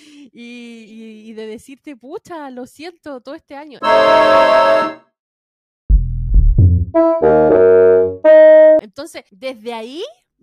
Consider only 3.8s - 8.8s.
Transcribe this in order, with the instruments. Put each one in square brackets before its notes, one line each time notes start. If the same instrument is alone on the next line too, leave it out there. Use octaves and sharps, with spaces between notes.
[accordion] C3 A3 D#4 C#5 C6 E6
[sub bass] E1
D1
F2
[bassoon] E4
D#2
F#2
D#4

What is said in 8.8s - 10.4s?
Entonces, desde ahí,